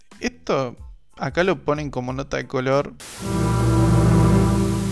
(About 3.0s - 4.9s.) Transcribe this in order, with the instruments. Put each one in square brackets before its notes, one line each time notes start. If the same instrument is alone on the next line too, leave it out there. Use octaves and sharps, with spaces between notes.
[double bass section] B1 F#2 A#2 E3 G3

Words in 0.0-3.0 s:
Esto Acá lo ponen como nota de color.